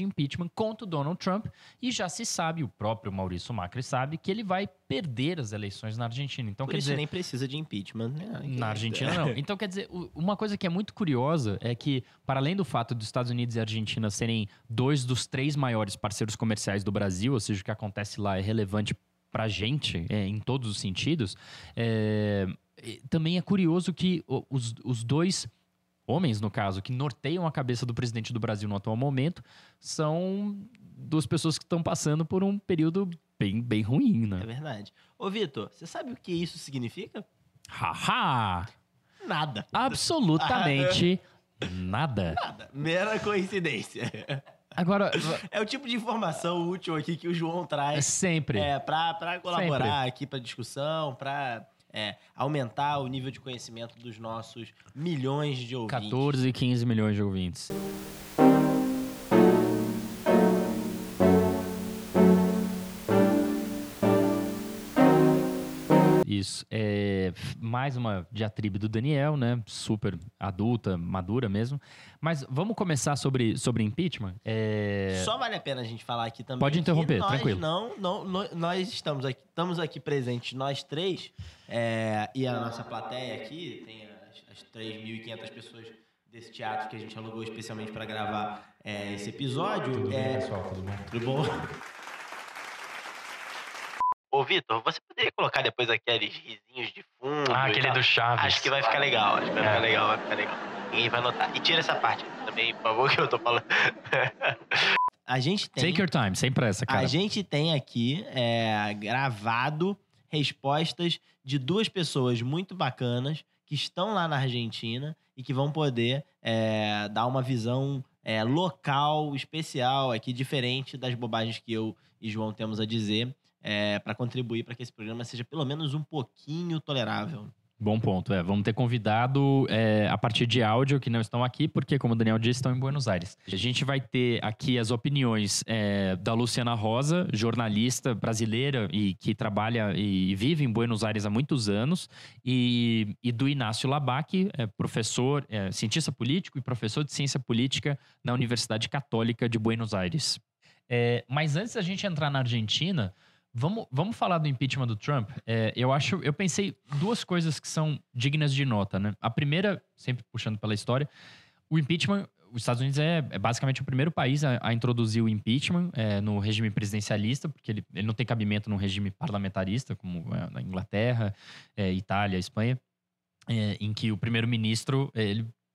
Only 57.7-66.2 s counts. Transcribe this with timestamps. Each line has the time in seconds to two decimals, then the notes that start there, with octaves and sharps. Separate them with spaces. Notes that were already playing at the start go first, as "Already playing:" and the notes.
Already playing: D#3 G3
58.38 D#3 G3 C4
59.31 A#2 F#3 A3 D#4
60.26 A#2 F#3 A3 D#4
61.20 F#2 F#3 A3
62.14 F#2 F#3 A3
63.08 A2 G3 D4
64.02 A2 G3 D4
64.96 D#3 F#3 C4 D#4
65.90 D#3 F#3 C4 D#4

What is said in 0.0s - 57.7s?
impeachment contra o Donald Trump e já se sabe, o próprio Maurício Macri sabe, que ele vai perder as eleições na Argentina. Então, Por quer dizer, nem precisa de impeachment. Né? na Argentina, não. Então, quer dizer, uma coisa que é muito curiosa é que, para além do fato dos Estados Unidos e Argentina serem dois dos três maiores parceiros comerciais do Brasil, ou seja, o que acontece lá é relevante pra gente, é, em todos os sentidos, é, também é curioso que os, os dois homens, no caso, que norteiam a cabeça do presidente do Brasil no atual momento, são duas pessoas que estão passando por um período bem, bem ruim, É né? verdade. Ô, Vitor, você sabe o que isso significa? Haha! Nada. Absolutamente nada. Nada. Mera coincidência. Agora, É o tipo de informação útil aqui que o João traz sempre. é, pra, pra colaborar aqui pra discussão, pra é, aumentar o nível de conhecimento dos nossos milhões de ouvintes. 14, 15 milhões de ouvintes.